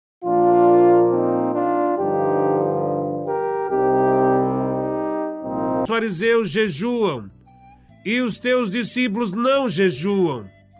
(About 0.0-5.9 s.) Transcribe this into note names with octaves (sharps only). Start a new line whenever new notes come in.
A#2 F3 A#3 D4 F4
C4 D#4
D4 F4
G2 D3 F3 D#4 G4
G4 A#4
C2 C3 G3 C4 D#4 G4
D#4 G4
C2 A#2 F3 A#3 C4 D#4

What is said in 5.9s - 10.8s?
fariseus jejuam e os teus discípulos não jejuam?